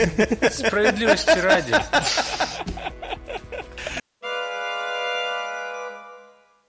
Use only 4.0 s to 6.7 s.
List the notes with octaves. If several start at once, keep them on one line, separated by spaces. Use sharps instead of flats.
G#3 B4 D5 F5 D6